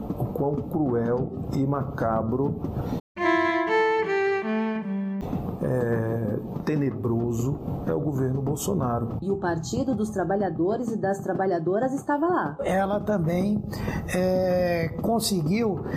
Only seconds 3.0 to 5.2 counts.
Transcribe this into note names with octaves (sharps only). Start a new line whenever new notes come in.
E4 F4
A4
G4
A3
G3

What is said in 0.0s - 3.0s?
o quão cruel e macabro,